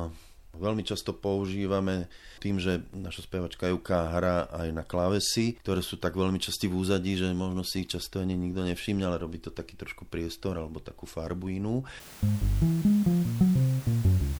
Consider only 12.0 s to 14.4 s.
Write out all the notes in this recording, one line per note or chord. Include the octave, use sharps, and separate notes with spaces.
G#2
G1
E3
G#3
F3
A#2
F#3
C3
A#2
F#2
C#2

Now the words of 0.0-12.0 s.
Veľmi často používame tým, že naša spevačka Juka hrá aj na klávesy, ktoré sú tak veľmi časti v úzadí, že možno si ich často ani nikto nevšimne, ale robí to taký trošku priestor alebo takú farbu inú.